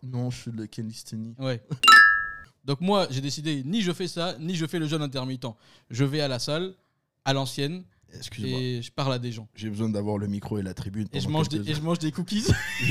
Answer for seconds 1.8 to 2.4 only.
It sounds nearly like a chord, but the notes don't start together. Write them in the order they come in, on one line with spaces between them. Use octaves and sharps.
F7 E6 A6 G#6